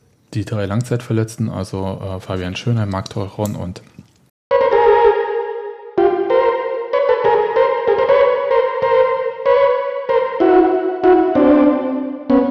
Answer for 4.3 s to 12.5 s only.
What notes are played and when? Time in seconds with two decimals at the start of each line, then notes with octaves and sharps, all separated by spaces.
4.51 B4 C#5
4.61 A#4 C5
4.71 G#4 A#4
5.98 F4 G4
6.30 A#4 C5
6.93 B4 C#5
7.09 A4 B4
7.24 G#4 A#4
7.56 A#4 C5
7.88 G#4 A#4
7.98 A#4 C5
8.09 B4 C#5
8.51 A#4 C5
8.82 A#4 C5
9.46 B4 C#5
10.09 A#4 C5
10.40 E4 F#4
11.04 E4 F#4
11.35 C4 D4
12.30 B3 C#4